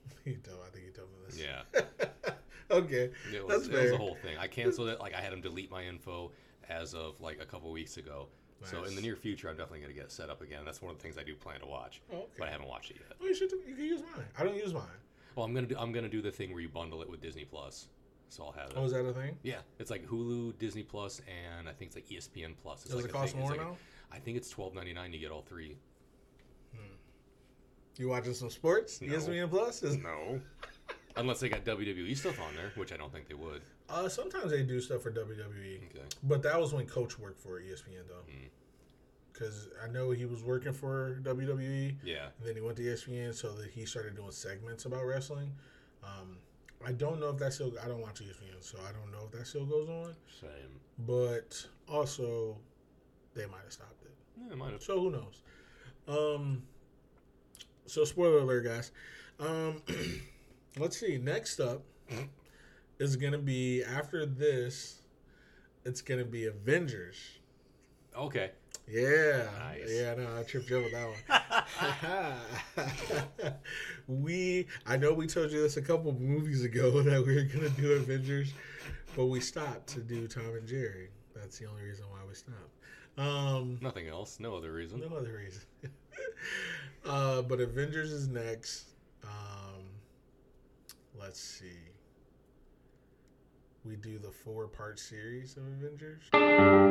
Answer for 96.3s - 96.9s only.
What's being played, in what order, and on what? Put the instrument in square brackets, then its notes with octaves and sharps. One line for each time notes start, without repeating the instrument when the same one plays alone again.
[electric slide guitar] D4 [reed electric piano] G#4
[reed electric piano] G#4
[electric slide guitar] G2 [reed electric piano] G4
[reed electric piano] G4